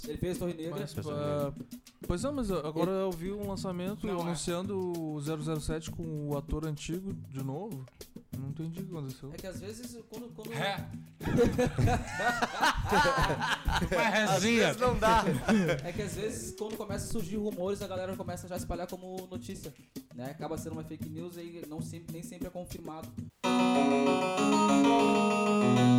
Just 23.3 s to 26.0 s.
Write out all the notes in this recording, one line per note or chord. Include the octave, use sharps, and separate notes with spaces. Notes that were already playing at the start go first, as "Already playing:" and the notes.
F#3 B3
F#3
C#3
C#3
F#3
F#3
G#3 C#4
G#3 D#4
C#3 C#4
C#3 A#3
G#3
G#3
G#3
G#3
B2
B2 B3